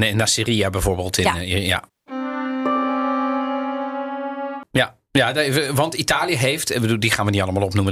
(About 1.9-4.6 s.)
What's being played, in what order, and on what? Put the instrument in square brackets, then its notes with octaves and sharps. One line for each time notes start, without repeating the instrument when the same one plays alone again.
[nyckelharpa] C4 [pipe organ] D4
[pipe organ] C#4 [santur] D5